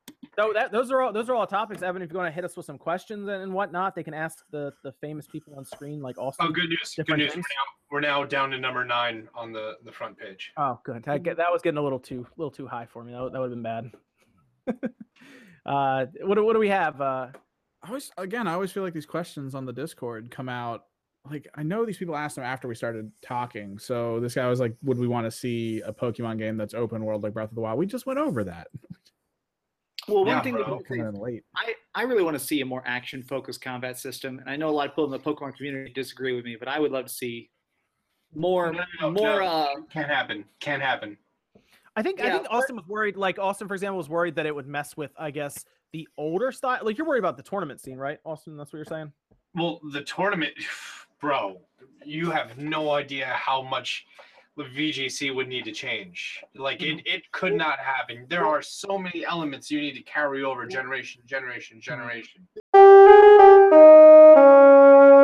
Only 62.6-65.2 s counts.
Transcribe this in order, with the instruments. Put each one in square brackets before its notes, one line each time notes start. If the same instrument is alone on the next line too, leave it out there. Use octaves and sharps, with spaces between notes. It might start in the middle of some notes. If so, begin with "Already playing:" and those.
[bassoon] G4
G#4
G#4
G4
D#4
C#4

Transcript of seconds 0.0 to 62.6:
so that those are all those are all topics. Evan, if you want to hit us with some questions and, and whatnot, they can ask the the famous people on screen, like Austin. Oh, good news. Good news. We're now, we're now down to number nine on the, the front page. Oh, good. That, get- that was getting a little too little too high for me. That, would- that would have been bad. uh, what do, what do we have? Uh, I always again, I always feel like these questions on the Discord come out like I know these people asked them after we started talking. So this guy was like, "Would we want to see a Pokemon game that's open world like Breath of the Wild?" We just went over that. Well, one Yeah, thing bro. that Coming in late. I, I really want to see a more action focused combat system. And I know a lot of people in the Pokemon community disagree with me, but I would love to see more No, no, more no. uh Can't happen. Can't happen. I think I Yeah, think Austin was worried. Like Austin, for example, was worried that it would mess with, I guess, the older style. Like you're worried about the tournament scene, right, Austin? That's what you're saying. Well, the tournament, bro, you have no idea how much the VGC would need to change. Like it, mm-hmm. it could not happen. There are so many elements you need to carry over generation, generation, mm-hmm. generation.